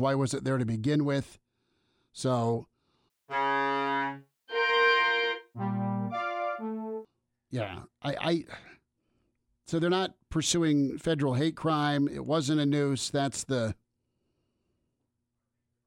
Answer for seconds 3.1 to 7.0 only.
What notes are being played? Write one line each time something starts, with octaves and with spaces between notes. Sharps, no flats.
C#3 G#4
F4 A#4 C6 G6 A#6 D7
A#2 G3
F4 D5 F5 D6
A3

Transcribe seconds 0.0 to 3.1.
Why was it there to begin with? So,